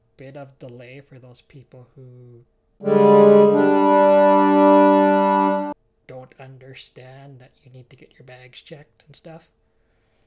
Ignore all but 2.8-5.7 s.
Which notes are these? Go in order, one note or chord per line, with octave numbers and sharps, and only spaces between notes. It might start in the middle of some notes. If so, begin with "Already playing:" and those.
D3 G3 G#3
G3 D4